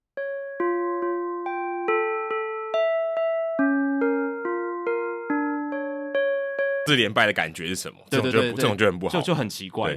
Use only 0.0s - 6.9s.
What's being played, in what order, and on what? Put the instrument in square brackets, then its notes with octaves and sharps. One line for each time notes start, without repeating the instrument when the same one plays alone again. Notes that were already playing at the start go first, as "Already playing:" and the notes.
[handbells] C#5
F4
F4
G5
A4
A4
E5
E5
C#4
A#4
F4
A#4
D4
C#5
C#5
C#5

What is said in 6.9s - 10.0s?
四连败的感觉是什么？对对对，对，这种就很不好，就就很奇怪。